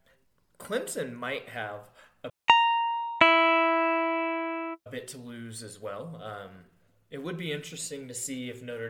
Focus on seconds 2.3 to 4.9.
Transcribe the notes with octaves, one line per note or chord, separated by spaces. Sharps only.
A#5
E4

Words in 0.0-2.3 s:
Clemson might have a